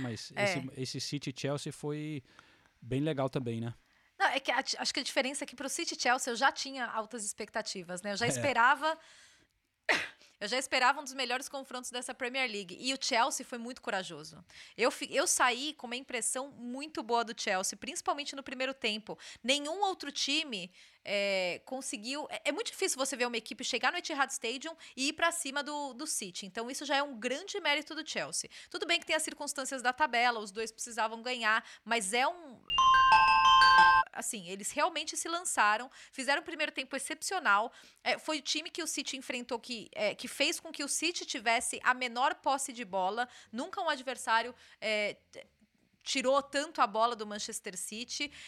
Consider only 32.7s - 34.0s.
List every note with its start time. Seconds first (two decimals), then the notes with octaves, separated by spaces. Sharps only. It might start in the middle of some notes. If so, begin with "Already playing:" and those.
Already playing: F7
32.78 C6
32.94 G6
33.12 A5
33.28 A5
33.45 C6
33.61 G6
33.78 A5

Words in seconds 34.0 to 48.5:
Assim, eles realmente se lançaram, fizeram um primeiro tempo excepcional. É, foi o time que o City enfrentou que, é, que fez com que o City tivesse a menor posse de bola. Nunca um adversário. é, tirou tanto a bola do Manchester City,